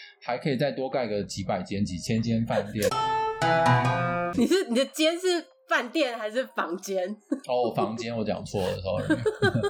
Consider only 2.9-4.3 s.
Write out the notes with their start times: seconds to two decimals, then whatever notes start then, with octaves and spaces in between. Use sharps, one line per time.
2.91 A4
3.42 E3
3.66 B2
3.85 F3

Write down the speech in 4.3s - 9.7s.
你是你的间是饭店还是房间？哦，房间我讲错了，sorry。